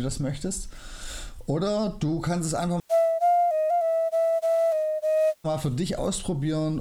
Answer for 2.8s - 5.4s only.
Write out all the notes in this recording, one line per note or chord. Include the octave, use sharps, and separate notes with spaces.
E5
F5
D#5
F5
E5
E5
E5
D#5
D#5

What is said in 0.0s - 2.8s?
das möchtest. Oder du kannst es einfach